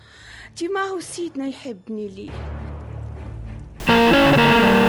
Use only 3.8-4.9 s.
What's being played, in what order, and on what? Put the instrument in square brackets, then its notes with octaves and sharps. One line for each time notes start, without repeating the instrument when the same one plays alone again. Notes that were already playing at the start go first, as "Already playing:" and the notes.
[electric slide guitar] F3 A#3 A#4
E4
C#4 C#5
D3
C#5
A#3 A#4
A3
G3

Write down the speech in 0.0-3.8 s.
دي ما هو سيدنا يحبني ليه.